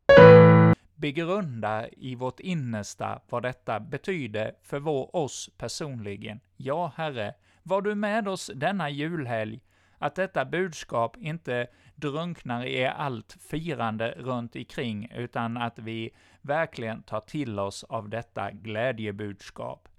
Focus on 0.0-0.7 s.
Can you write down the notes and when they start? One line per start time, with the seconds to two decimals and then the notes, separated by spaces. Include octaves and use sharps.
0.09 C#5
0.17 A2 E3 B4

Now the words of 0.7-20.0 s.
begrunda i vårt innersta vad detta betyder för vår, oss personligen. Ja, Herre, var du med oss denna julhelg, att detta budskap inte drunknar i allt firande runt omkring, utan att vi verkligen tar till oss av detta glädjebudskap.